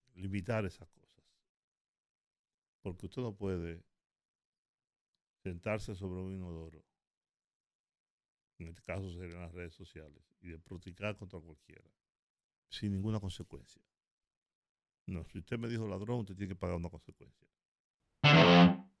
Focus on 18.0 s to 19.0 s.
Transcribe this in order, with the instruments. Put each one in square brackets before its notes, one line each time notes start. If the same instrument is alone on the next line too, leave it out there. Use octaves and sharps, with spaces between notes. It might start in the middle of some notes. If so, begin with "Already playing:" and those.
[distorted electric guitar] D3
E2
F2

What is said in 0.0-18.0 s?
limitar esas cosas. Porque usted no puede sentarse sobre un inodoro, en este caso serían las redes sociales, y de practicar contra cualquiera, sin ninguna consecuencia. No, si usted me dijo ladrón, usted tiene que pagar una consecuencia.